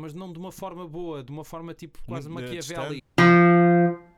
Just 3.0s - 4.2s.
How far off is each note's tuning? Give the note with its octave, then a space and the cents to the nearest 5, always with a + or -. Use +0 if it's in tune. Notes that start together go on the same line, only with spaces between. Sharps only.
F3 -15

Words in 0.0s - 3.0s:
Mas não de uma forma boa, de uma forma tipo quase Muito, eh, maquiavélica.